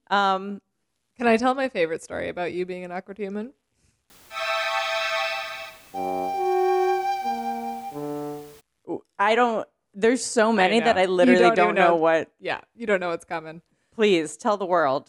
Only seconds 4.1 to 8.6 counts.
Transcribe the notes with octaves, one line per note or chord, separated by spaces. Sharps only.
E5 G5 A5 C#6 D#6 E6
F#2 G5
F#4
A#3
D3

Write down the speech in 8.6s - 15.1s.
I don't there's so many know. that I literally don't don't, know know. what. Yeah, you don't know what's coming. Please tell the world.